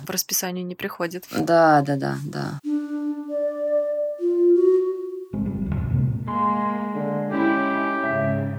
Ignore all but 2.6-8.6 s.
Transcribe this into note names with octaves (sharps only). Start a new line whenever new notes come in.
D4
D5
F4
F#4
G#1 G#3 C4
G1 G3
D2 G3
C2 F2 B2
A2 C3 G#3 A#3
G#3 A#3 C6
D3
C#4 E4 G4
G#2 C#3 E5